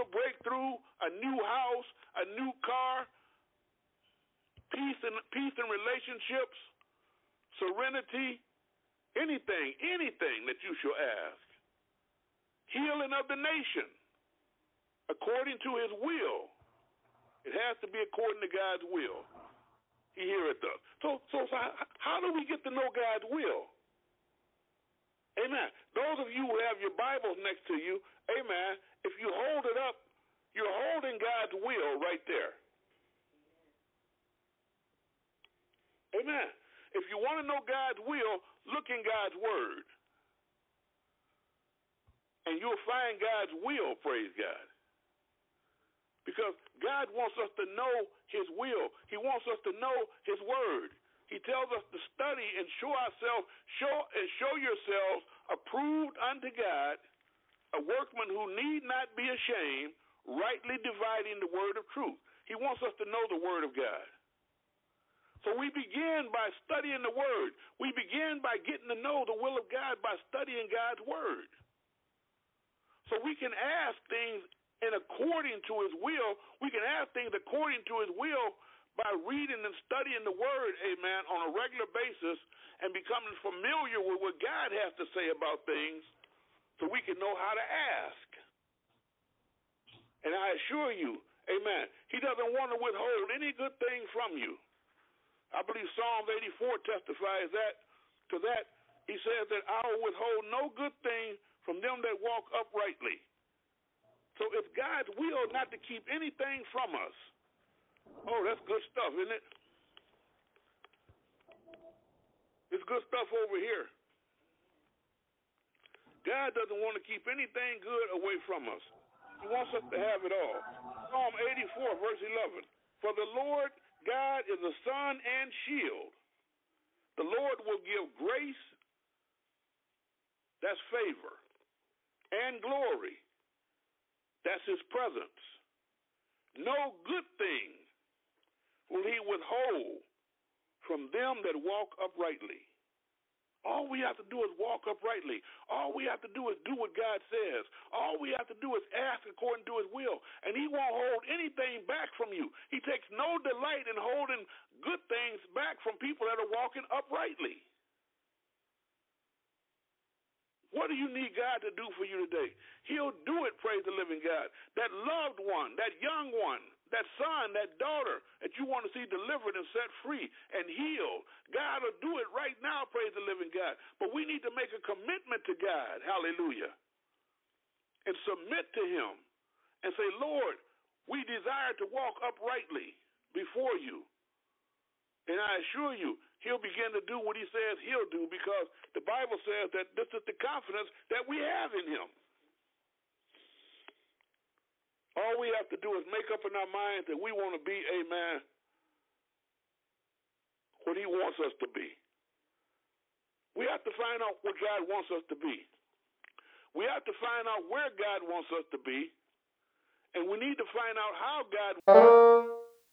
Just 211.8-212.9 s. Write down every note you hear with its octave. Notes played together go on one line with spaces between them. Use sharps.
G3
A3
A#3